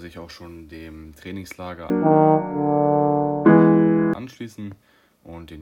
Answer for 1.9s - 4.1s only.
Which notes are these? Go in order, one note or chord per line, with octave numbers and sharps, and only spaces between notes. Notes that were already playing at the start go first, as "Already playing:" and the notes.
Already playing: F#3 A#3 D4
D#3
D3
E3 G#3 B3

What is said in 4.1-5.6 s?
anschließen und den